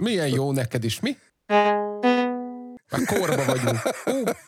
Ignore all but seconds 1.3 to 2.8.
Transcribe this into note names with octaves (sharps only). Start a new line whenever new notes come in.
G#3
B3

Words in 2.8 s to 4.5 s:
Már korba vagyunk. Ó,